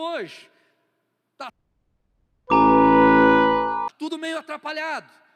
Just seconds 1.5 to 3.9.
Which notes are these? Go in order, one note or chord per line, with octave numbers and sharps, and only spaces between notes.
A1 B4 G#5 A#5 D6